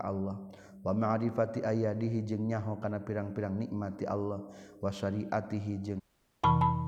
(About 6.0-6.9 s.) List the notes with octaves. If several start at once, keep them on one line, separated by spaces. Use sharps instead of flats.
F2 C3 E3 A5 B5
A5 B5